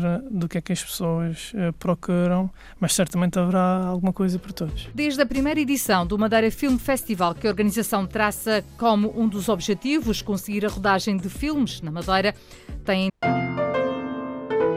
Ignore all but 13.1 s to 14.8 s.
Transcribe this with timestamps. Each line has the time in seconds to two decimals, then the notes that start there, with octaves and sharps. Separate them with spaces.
13.23 E2 C3 F3 F5
13.57 D5
13.74 C5
14.50 A4
14.60 E3 B4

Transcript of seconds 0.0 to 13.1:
eh, do que é que as pessoas uh, procuram, mas certamente haverá alguma coisa para todos. Desde a primeira edição do Madeira Film Festival, que a organização traça como um dos objetivos conseguir a rodagem de filmes na Madeira, têm